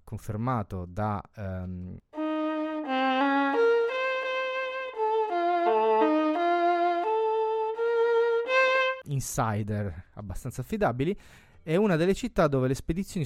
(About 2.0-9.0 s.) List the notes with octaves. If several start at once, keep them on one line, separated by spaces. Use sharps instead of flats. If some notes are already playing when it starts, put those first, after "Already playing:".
D#4
C4
C#4
A#4
C5
C5
A4
F4
A3
D#4
F4
A4
A#4
C5